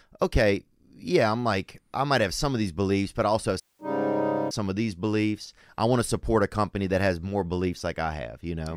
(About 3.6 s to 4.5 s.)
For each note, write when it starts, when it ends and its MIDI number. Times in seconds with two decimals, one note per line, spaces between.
3.82 4.48 44
3.82 4.48 49
3.82 4.48 55
3.82 4.48 63